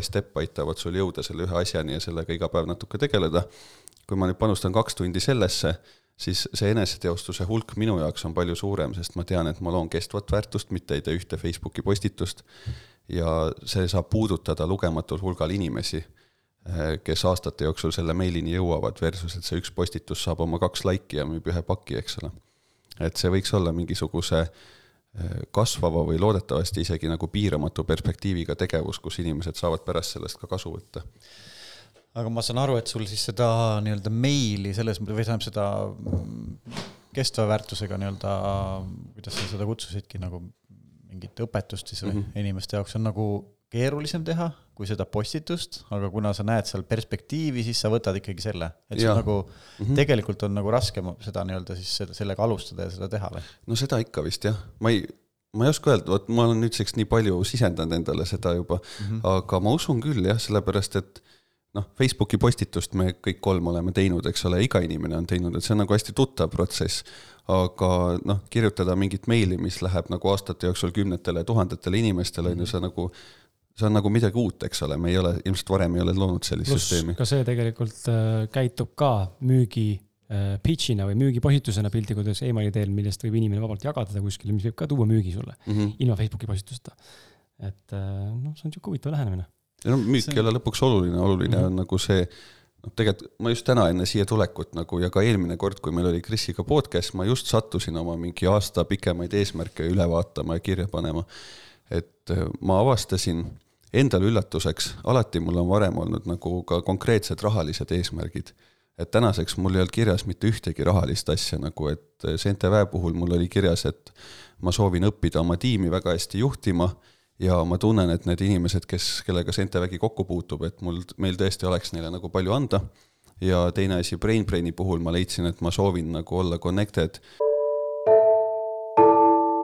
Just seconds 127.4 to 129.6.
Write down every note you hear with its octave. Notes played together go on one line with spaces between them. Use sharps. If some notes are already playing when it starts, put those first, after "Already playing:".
Already playing: A4 D5 B5
A4 E5 A5
E4 A4 D5 A5 D6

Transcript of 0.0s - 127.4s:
step aitavad sul jõuda selle ühe asjani ja sellega iga päev natuke tegeleda. kui ma nüüd panustan kaks tundi sellesse, siis see eneseteostuse hulk minu jaoks on palju suurem, sest ma tean, et ma loon kestvat väärtust, mitte ei tee ühte Facebooki postitust. Ja see saab puudutada lugematul hulgal inimesi Eh, kes aastate jooksul selle meilini jõuavad, versus et see üks postitus saab oma kaks laiki ja müüb ühe paki, eks ole. et see võiks olla mingisuguse eh, kasvava või loodetavasti isegi nagu piiramatu perspektiiviga tegevus, kus inimesed saavad pärast sellest ka kasu võtta aga ma saan aru, et sul siis seda nii-öelda meili selles mõttes, või tähendab seda kestva väärtusega nii-öelda, kuidas sa seda kutsusidki nagu mingit õpetust siis mm -hmm. inimeste jaoks on nagu keerulisem teha kui seda postitust, aga kuna sa näed seal perspektiivi, siis sa võtad ikkagi selle. et sul nagu mm -hmm. tegelikult on nagu raskem seda nii-öelda siis sellega alustada ja seda teha või? no seda ikka vist jah, ma ei, ma ei oska öelda, vot ma olen nüüdseks nii palju sisendanud endale seda juba mm, -hmm. aga ma usun küll jah, sellepärast et noh, Facebooki postitust me kõik kolm oleme teinud, eks ole, iga inimene on teinud, et see on nagu hästi tuttav protsess. Aga noh, kirjutada mingit meili, mis läheb nagu aastate jooksul kümnetele tuhandetele inimestele, on ju, see nagu see on nagu midagi uut, eks ole, me ei ole, ilmselt varem ei ole loonud sellist Plus, süsteemi. ka see tegelikult äh, käitub ka müügi äh, pitch'ina või müügipostitusena piltlikult öeldes emaili teel, millest võib inimene vabalt jagada seda kuskile, mis võib ka tuua müügi sulle mm, -hmm. ilma Facebooki postituseta. et äh, noh, see on sihuke huvitav lähenemine. ja no müük ei ole lõpuks oluline, oluline mm -hmm. on nagu see, noh, tegelikult ma just täna enne siia tulekut nagu ja ka eelmine kord, kui meil oli Krisiga podcast, ma just sattusin oma mingi aasta pikemaid eesmärke üle vaatama ja kirja panema. et ma avastasin endale üllatuseks, alati mul on varem olnud nagu ka konkreetsed rahalised eesmärgid. et tänaseks mul ei olnud kirjas mitte ühtegi rahalist asja nagu, et CNTV puhul mul oli kirjas, et ma soovin õppida oma tiimi väga hästi juhtima ja ma tunnen, et need inimesed, kes, kellega CNTV-gi kokku puutub, et mul, meil tõesti oleks neile nagu palju anda. ja teine asi, Brain Braini puhul ma leidsin, et ma soovin nagu olla connected